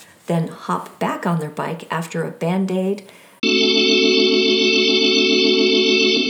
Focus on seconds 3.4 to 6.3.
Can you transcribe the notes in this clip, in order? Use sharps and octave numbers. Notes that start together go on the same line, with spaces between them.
A3 C4 D4 F#4 A4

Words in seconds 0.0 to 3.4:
then hop back on their bike after a band aid,